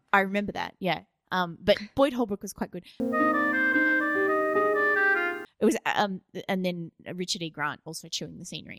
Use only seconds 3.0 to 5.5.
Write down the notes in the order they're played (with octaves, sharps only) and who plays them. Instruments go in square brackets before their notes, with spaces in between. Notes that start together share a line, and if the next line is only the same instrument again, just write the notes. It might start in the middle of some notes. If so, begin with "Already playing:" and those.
Already playing: [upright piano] A#3 C4
[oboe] D#5
[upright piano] D#4
[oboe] D5
C5
[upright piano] D#4 [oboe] C5
[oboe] D5
[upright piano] G4
[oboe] D#5
[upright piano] G#4 [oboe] D#5
[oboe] D5
G4
F4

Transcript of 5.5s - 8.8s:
It was um, and then Richard E. Grant also chewing the scenery.